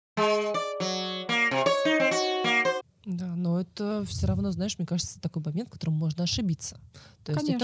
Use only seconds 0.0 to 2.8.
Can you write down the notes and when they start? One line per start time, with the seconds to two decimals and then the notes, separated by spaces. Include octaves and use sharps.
0.17 G#3
0.54 D5
0.80 F#3
1.29 A#3
1.51 C3
1.66 C#5
1.85 D#4
2.00 C4
2.11 F#4
2.44 A#3
2.65 C5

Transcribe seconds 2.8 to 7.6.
Да, но это все равно, знаешь, мне кажется, такой момент, в котором можно ошибиться. То есть Конечно.